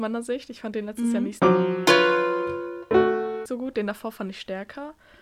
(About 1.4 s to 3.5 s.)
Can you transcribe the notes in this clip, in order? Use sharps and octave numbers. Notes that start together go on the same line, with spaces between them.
F3 F#3 D6
F4 B4 C#5
A3 F#4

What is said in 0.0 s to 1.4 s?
meiner Sicht. Ich fand den letztes Mhm. Jahr nicht